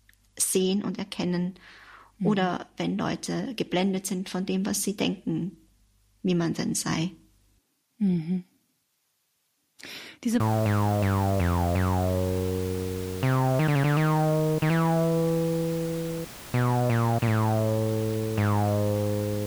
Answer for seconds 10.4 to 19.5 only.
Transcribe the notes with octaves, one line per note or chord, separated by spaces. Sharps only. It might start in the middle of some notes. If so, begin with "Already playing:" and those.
Already playing: A2
G#2
G2
F2
F#2
C3
D#3
D3
C#3
D3
D#3
D#3
E3
B2
A#2
A#2
A2
G#2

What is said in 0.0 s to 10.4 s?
sehen und erkennen mhm. oder wenn Leute geblendet sind von dem, was sie denken, wie man denn sei. Mhm. Diese